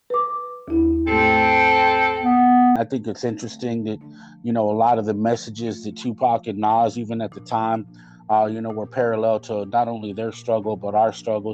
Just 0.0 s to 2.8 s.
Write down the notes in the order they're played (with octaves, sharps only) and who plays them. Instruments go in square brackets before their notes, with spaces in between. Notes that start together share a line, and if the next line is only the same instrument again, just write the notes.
[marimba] B4 D6
D#2 E4
[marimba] G#2 A3 [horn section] C4 A4 G5
[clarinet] B3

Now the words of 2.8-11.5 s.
I think it's interesting that you know a lot of the messages that Tupac and Nas, even at the time, uh, you know, were parallel to not only their struggle but our struggle.